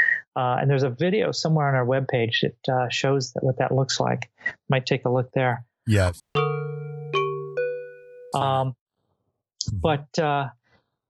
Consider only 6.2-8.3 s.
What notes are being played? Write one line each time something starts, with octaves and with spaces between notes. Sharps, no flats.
D3 A4 A#4 C#6 D#6
G4 C#6 D7
B4